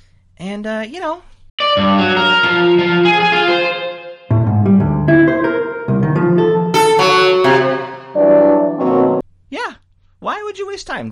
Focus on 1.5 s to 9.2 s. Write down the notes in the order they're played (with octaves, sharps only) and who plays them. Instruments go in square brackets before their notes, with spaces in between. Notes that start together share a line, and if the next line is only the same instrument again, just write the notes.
[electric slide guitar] D5
G2
F#3
A#4
F3
F3
G#4
G#4
F4
C5
[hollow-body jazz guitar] A2
G#2
G3
D2
E4
C5
A#4
C2
D#3
F3
A4
[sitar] A4
F#3
C3
[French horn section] G2 E3 F#3 D4 D5
B2 D#3 F#3 A#3 C4